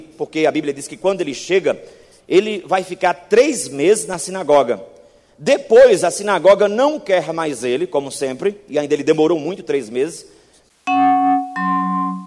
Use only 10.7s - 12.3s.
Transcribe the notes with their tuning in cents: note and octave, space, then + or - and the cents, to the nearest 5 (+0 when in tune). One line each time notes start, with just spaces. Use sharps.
C#4 -5 F#5 +0
F#3 +0 C#4 +5 C6 +0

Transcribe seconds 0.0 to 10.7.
porque a Bíblia diz que quando ele chega, ele vai ficar três meses na sinagoga. Depois a sinagoga não quer mais ele, como sempre, e ainda ele demorou muito três meses.